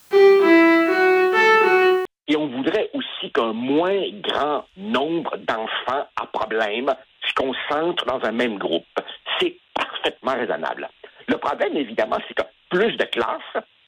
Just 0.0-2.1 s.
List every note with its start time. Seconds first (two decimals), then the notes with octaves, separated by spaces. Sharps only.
0.12 G4
0.42 E4
0.88 F#4
1.33 A4
1.63 F#4